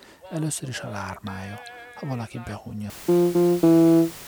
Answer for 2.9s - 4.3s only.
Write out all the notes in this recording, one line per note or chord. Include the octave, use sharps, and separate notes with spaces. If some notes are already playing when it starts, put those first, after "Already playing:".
F3
F3
E3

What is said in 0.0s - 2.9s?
Először is a lármája, ha valaki behunja